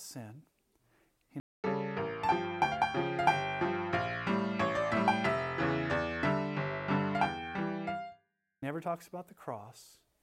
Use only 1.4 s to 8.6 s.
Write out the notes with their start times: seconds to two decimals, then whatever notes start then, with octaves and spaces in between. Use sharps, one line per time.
1.64 C#3 G3 A4
1.97 A1 A#4
2.23 A5
2.29 G2 F3 G5
2.62 D2 G5
2.72 F5
2.82 G5
2.94 C#3 F3
3.19 F5
3.27 G1 G5
3.61 G2 F3
3.93 A#1 F5
4.27 A2 G3
4.59 A1 C#5
4.75 D5
4.92 A2 G3 E5
5.08 G5
5.24 F1 E5
5.58 E2 C#3 E3
5.90 E2 D5
6.23 D3 G3 E5
6.57 G1
6.88 G2 D3 G3
7.15 F5
7.21 E2 G5
7.55 E3 G3
7.87 F5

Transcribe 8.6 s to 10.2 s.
never talks about the cross.